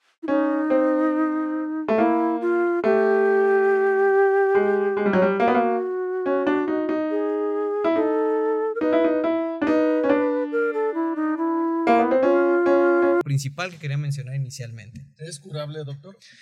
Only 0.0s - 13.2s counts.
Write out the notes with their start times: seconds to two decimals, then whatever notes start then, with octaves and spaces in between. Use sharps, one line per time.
0.23 E4
0.28 C#4 D#4
0.70 C4
1.88 A3
1.98 A#3 E4
2.41 F4
2.84 A3 G4
4.55 G#3
4.97 G#3
5.06 G3
5.13 F#3
5.22 G3
5.40 A#3 F#4
5.47 B3
5.54 A#3
6.26 C#4
6.47 D4
6.68 D#4
6.89 D#4
7.11 G#4
7.84 E4
7.96 D#4 A4
8.75 A#4
8.81 D#4 B4
8.93 E4
9.04 D#4
9.24 E4
9.62 D4
9.67 D#4 B4
10.04 C#4
10.09 D4
10.52 A#4
10.73 A4
10.94 E4
11.16 D#4
11.37 E4
11.87 A#3
11.99 B3
12.11 C4
12.23 C#4 F4
12.66 C#4
13.02 C#4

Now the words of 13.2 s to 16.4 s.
principal que quería mencionar inicialmente. ¿Es curable, doctor?